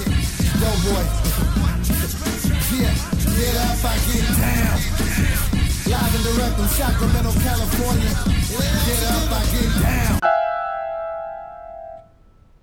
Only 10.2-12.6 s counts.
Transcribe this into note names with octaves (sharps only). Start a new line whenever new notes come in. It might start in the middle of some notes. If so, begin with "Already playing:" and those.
E5 F5 G5 G#5 E6 F#6